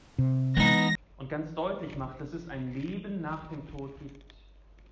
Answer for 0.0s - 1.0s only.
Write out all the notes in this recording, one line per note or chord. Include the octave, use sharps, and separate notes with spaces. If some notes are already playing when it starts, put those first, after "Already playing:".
C3
E3 G#3 B3 D#4 A#6